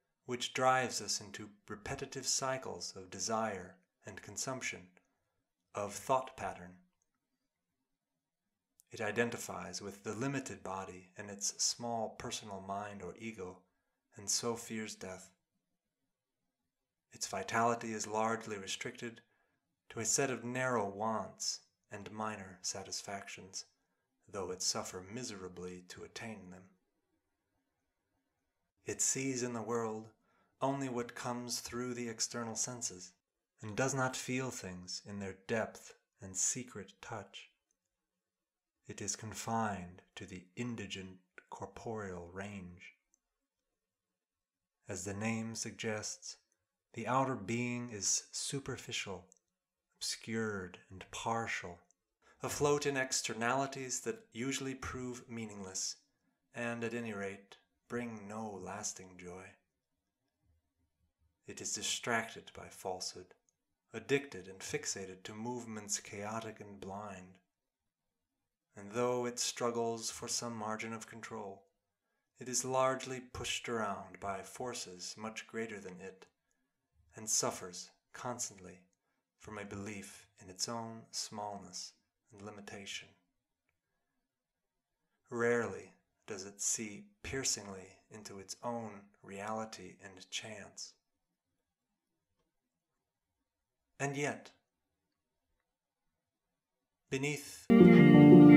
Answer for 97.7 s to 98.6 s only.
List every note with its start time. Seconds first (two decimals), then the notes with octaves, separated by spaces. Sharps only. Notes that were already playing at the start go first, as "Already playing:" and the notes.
Already playing: G3 A#3
97.80 F3
97.98 D3
98.14 D3
98.32 F3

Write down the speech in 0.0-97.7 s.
which drives us into repetitive cycles of desire and consumption, of thought pattern. It identifies with the limited body and its small personal mind or ego, and so fears death. Its vitality is largely restricted to a set of narrow wants and minor satisfactions though it suffer miserably to attain them. It sees in the world only what comes through the external senses, and does not feel things in their depth and secret touch. It is confined to the indigent corporeal range. As the name suggests, the outer being is superficial, obscured, and partial afloat in externalities that usually prove meaningless, and at any rate bring no lasting joy. It is distracted by falsehood, addicted and fixated to movements chaotic and blind. And though it struggles for some margin of control, it is largely pushed around by forces much greater than it, and suffers constantly from a belief in its own smallness and limitation. Rarely does it see piercingly into its own reality and chance. And yet, beneath